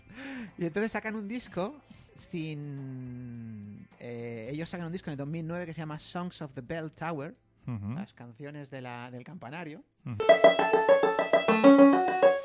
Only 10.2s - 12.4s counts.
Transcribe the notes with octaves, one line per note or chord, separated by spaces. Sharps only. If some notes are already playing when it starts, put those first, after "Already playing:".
Already playing: A4
E5
E5
A4
A4
C#5
A4
E5
E5
A3
C#4
C#4
F#4
F#4
C#5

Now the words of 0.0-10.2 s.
Y entonces sacan un disco sin... eh, ellos sacan un disco en el 2009 que se llama Songs of the Bell Tower, Las canciones de la, del campanario,